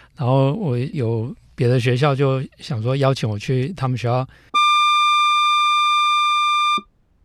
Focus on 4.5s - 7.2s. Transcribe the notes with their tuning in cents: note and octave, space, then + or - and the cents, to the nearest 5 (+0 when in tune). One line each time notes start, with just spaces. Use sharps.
D6 +30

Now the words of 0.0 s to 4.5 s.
然后我有别的学校就想说邀请我去他们学校